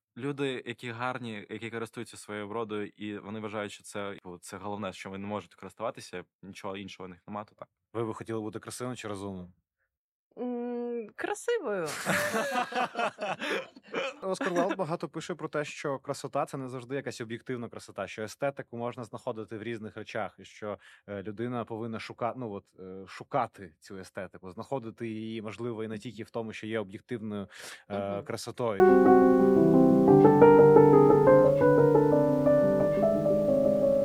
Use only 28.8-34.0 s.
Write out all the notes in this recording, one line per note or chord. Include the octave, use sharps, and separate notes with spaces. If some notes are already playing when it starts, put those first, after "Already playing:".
Already playing: G3 F#4
C4
C4 F#4
C4
G3
E3
C4
G3
D3 G4
G3 A4
D3 A#4
D3 A#4
D3 A4
C4 G#4
D3 A4
D3 C5
D3 C#5
D3 B4
D3 A#4
D3 A4
C4 D5
C4
C4 D5
G3
D#3 D5
G#3
E5
D#3
D5
G#3
C4 C#5
G#3 D5
G#3 C#5